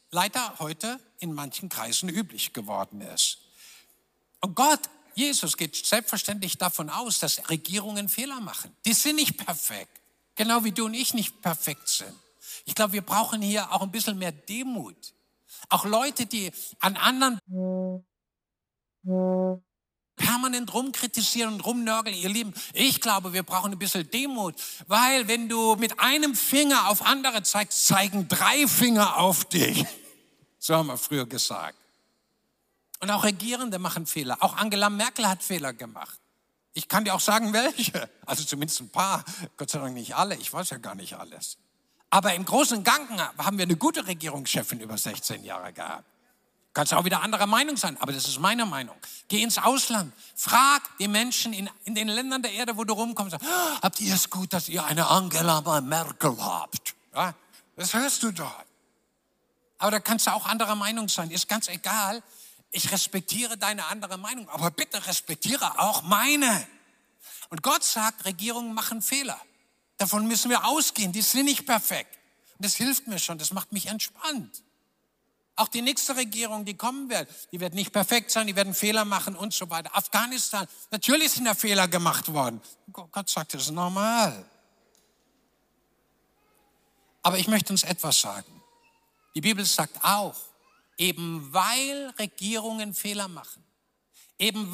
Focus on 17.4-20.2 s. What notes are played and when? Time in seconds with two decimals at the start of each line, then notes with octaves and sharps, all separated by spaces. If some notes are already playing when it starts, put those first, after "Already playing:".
17.48 F#3
19.05 F#3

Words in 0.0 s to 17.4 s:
leider heute in manchen Kreisen üblich geworden ist. Und Gott, Jesus geht selbstverständlich davon aus, dass Regierungen Fehler machen. Die sind nicht perfekt. Genau wie du und ich nicht perfekt sind. Ich glaube, wir brauchen hier auch ein bisschen mehr Demut. Auch Leute, die an anderen